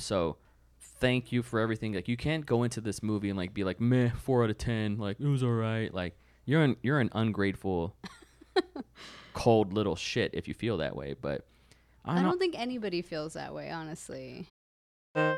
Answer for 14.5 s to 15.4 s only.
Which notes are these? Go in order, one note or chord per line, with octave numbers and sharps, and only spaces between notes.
D#3 C5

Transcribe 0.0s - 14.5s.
So thank you for everything. Like you can't go into this movie and like be like meh, four out of ten. Like it was all right. Like you're an you're an ungrateful, cold little shit if you feel that way. But I I don't. don't think anybody feels that way, honestly.